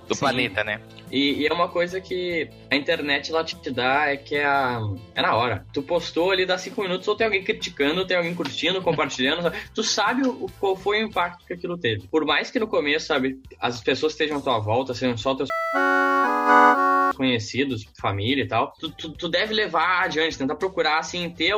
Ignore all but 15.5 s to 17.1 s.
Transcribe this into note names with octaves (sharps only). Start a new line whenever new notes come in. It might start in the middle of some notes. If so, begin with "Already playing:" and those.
Already playing: E5
C#4 F#4 F#5
B3 D4 G#4 G#5
F#5
C#4 F#4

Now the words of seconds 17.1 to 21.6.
conhecidos, família e tal, tu, tu, tu deve levar adiante, tentar procurar, assim, ter a